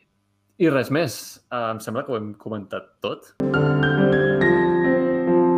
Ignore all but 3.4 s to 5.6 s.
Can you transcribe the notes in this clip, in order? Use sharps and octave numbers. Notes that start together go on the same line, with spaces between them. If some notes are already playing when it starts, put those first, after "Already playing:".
Already playing: D3 G3 C4
D3 F6
G6
G3 C4
G#6
F3 A#6
C4
F3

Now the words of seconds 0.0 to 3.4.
i res més. Uh, em sembla que ho hem comentat tot.